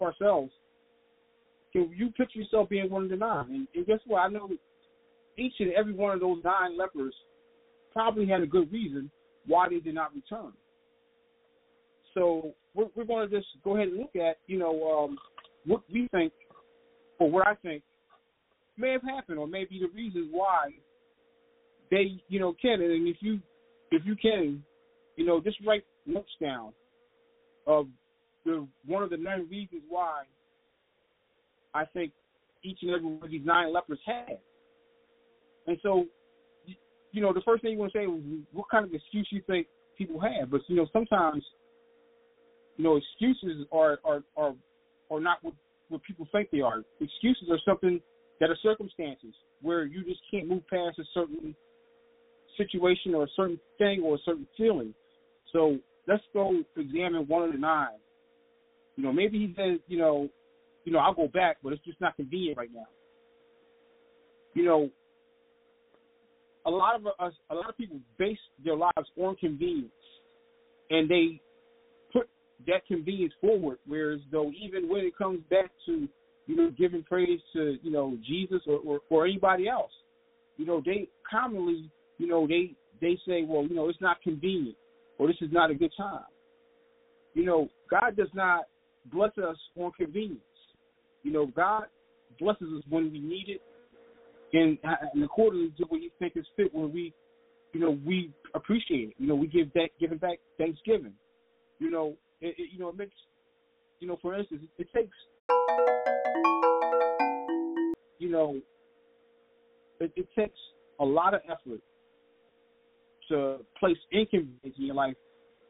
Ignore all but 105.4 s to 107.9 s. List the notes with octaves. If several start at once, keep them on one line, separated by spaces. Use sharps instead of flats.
B4 G#5 B5
E5 G#5
B4
D#5 F#5
C#5 D#5 F#5
D#5 F#5
E4
A5 C#6
B4 G#5 B5
E5 G#5
B4
E5 G#5
C#4 F#5 A5
E4
E4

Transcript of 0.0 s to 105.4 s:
ourselves. Can you picture yourself being one of the nine? And, and guess what? I know each and every one of those nine lepers probably had a good reason why they did not return. So we're, we're going to just go ahead and look at, you know, um, what we think, or what I think may have happened or maybe the reasons why they, you know, can. And if you, if you can, you know, just write notes down of the one of the nine reasons why I think each and every one of these nine lepers had. And so, you know, the first thing you want to say is what kind of excuse you think people have. But you know, sometimes, you know, excuses are are are, are not what what people think they are. Excuses are something that are circumstances where you just can't move past a certain situation or a certain thing or a certain feeling. So let's go examine one of the nine. You know, maybe he says, you know, you know, I'll go back, but it's just not convenient right now. You know, a lot of us, a lot of people base their lives on convenience, and they put that convenience forward. Whereas though, even when it comes back to you know, giving praise to, you know, Jesus or, or, or anybody else. You know, they commonly, you know, they, they say, well, you know, it's not convenient or this is not a good time. You know, God does not bless us on convenience. You know, God blesses us when we need it and, and accordingly to what you think is fit when we, you know, we appreciate it. You know, we give back, giving back Thanksgiving. You know, it, it, you know, it makes, you know, for instance, it, it takes,